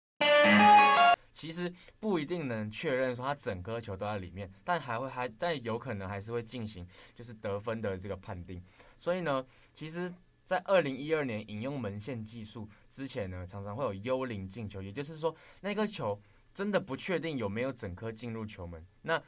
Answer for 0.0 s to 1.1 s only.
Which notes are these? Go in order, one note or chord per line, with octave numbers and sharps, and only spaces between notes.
D4
G#2
G#4
C#5
F5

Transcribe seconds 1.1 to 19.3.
其实不一定能确认说它整颗球都在里面，但还会还但有可能还是会进行就是得分的这个判定。所以呢，其实，在二零一二年引用门线技术之前呢，常常会有幽灵进球，也就是说那颗球真的不确定有没有整颗进入球门，那